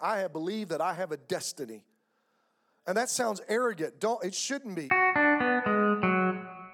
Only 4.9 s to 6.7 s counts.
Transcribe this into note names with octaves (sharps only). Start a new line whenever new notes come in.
F#4
D4
B3
G#3
F#3